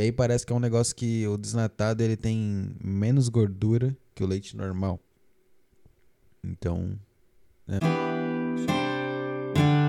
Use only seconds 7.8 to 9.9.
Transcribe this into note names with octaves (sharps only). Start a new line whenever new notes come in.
E3 B3 D4 G4 B4
C3 G3 D4 G4 C5
D3 G3 D4